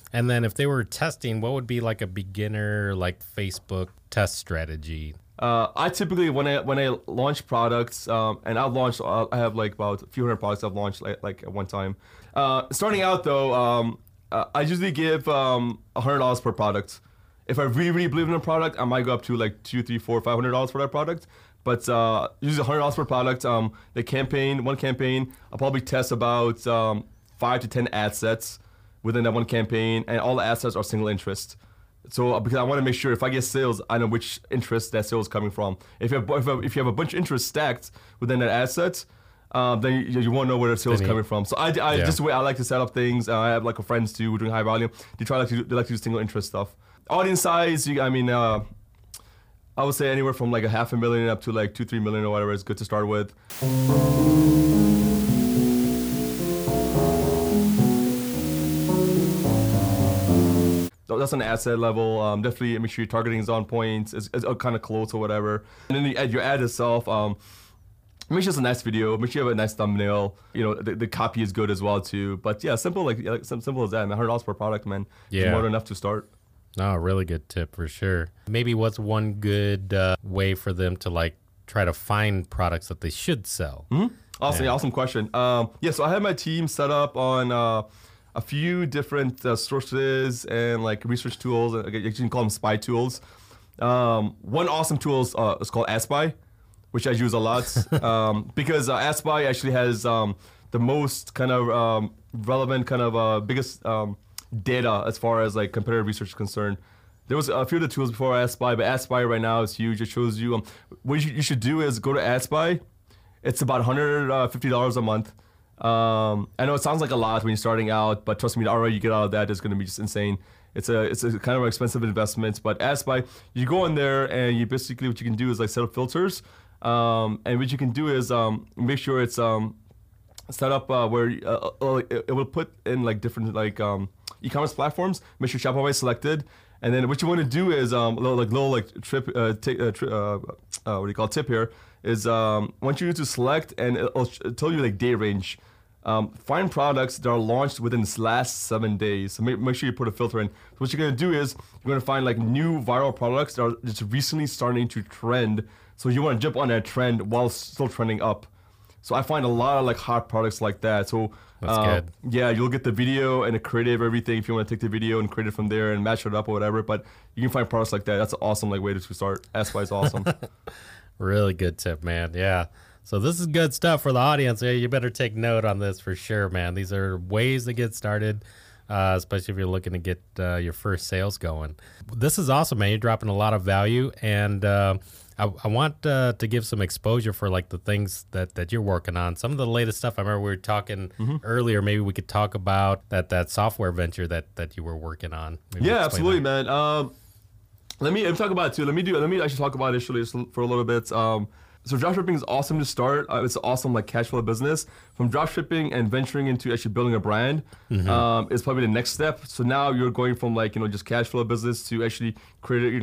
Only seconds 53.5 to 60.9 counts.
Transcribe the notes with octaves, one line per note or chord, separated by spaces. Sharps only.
C3
D2
D#3
D2
G#3
B1
B2
B2
B1
B1
F3
B1
E2
E2
G#3
B2
B3
D#2
D#2
F#3
E3
A1
G2
G2
F2
F2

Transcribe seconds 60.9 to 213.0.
So That's an asset level. Um, definitely make sure your targeting is on point. It's, it's kind of close or whatever. And then the ad, your ad itself. Um, Make sure it's a nice video. Make sure you have a nice thumbnail. You know, the, the copy is good as well too. But yeah, simple like, like some simple as that. Man, hundred dollars per product, man. Yeah. More than enough to start. Oh, really good tip for sure. Maybe what's one good uh, way for them to like try to find products that they should sell? Hmm. Awesome, Yeah. awesome question. Um, yeah, so I have my team set up on uh, a few different uh, sources and like research tools. uh, You can call them spy tools. Um, one awesome tool is, uh, is called AdSpy, which I use a lot um, because uh, AdSpy actually has um, the most kind of um, relevant, kind of uh, biggest um, data as far as like competitive research is concerned. There was a few of the tools before AdSpy, but AdSpy right now is huge. It shows you um, what you, you should do is go to AdSpy. It's about $150 a month. Um, I know it sounds like a lot when you're starting out, but trust me, the ROI you get out of that is going to be just insane. It's a it's a kind of an expensive investment, but AdSpy you go in there and you basically what you can do is like set up filters, um, and what you can do is um, make sure it's um, set up uh, where uh, uh, it, will put in like different like um, e-commerce platforms. Make sure Shopify is selected, and then what you want to do is um, little, like little like trip uh, t- uh, tri- uh, uh, what do you call it, tip here is um, I want you to select and it'll sh- tell you like day range. Um, find products that are launched within this last seven days. So make, make sure you put a filter in. So what you're gonna do is you're gonna find like new viral products that are just recently starting to trend. So you want to jump on that trend while still trending up. So I find a lot of like hot products like that. So That's uh, good. Yeah, you'll get the video and the creative, everything. If you want to take the video and create it from there and match it up or whatever, but you can find products like that. That's an awesome like way to start. AdSpy is awesome. Really good tip, man. Yeah. So this is good stuff for the audience. Yeah, you better take note on this for sure, man. These are ways to get started, uh, especially if you're looking to get uh, your first sales going. This is awesome, man. You're dropping a lot of value, and uh, I, I want uh, to give some exposure for like the things that that you're working on. Some of the latest stuff. I remember we were talking earlier. Maybe we could talk about that that software venture that that you were working on. Maybe yeah, absolutely, that. man. Um, let me let me talk about it too. Let me do. Let me actually talk about it initially for a little bit. Um, so dropshipping is awesome to start. Uh, it's awesome like cash flow business. From dropshipping and venturing into actually building a brand Mm-hmm. um, is probably the next step. So now you're going from like you know just cash flow business to actually creating